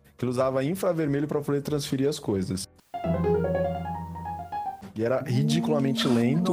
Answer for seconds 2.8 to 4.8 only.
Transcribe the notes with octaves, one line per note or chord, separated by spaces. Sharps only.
F5
F2 E3 G3 E5
C5
G#4
A#4
C#5
C#5
F5
F5
G#5
A#5
A#5
G#5
F5
G#5
G5